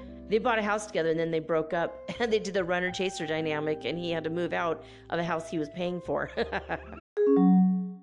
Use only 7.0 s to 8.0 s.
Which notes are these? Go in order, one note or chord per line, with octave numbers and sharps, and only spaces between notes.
G#4
C#4
F#3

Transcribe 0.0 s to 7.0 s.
they bought a house together and then they broke up and they did the runner chaser dynamic and he had to move out of a house he was paying for.